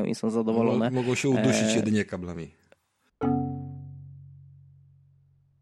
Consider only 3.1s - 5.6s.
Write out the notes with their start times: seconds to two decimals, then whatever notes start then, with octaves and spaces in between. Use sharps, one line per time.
3.21 F#2 C#3 B3 C#4 A4 F#5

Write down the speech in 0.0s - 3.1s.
i są zadowolone. Mogą się udusić e... jedynie kablami